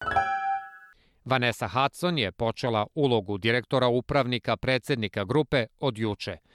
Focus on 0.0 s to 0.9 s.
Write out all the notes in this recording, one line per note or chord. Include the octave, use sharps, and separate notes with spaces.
G5 E6 F#6 G#6